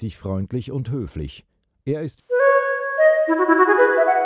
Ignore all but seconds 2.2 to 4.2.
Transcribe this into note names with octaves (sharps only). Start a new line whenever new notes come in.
B4
C#5
D#5
E4
F#4
E4
F#4
G#4
B4
E5
F#5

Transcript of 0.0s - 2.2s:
sich freundlich und höflich. Er ist